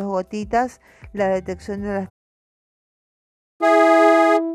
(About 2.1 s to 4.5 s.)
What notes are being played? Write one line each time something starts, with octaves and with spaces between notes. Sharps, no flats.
E4 G#4 E5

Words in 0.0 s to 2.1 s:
gotitas la detección de las